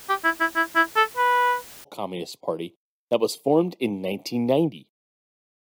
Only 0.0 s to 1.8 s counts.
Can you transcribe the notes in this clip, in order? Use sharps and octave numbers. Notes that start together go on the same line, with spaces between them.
G4
E4
E4
E4
E4
A4
B4